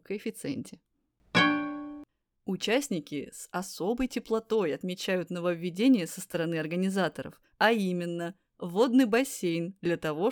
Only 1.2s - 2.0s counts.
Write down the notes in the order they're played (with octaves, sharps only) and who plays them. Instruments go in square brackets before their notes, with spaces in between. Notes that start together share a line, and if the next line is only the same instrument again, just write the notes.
[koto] D4 C#5 G5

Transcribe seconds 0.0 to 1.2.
коэффициенте.